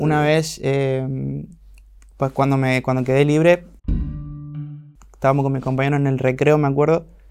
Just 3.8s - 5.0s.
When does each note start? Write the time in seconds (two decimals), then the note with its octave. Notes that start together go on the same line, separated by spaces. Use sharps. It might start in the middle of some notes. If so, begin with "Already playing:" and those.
3.88 D3